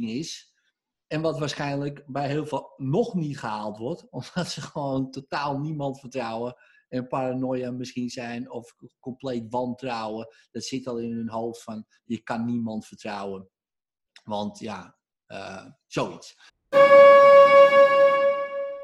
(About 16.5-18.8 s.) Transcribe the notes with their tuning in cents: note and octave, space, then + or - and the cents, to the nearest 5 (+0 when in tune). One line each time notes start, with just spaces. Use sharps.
C#5 +15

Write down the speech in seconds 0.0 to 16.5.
is. En wat waarschijnlijk bij heel veel nog niet gehaald wordt, omdat ze gewoon totaal niemand vertrouwen en paranoia misschien zijn of compleet wantrouwen. Dat zit al in hun hoofd van je kan niemand vertrouwen. Want ja, uh, zoiets.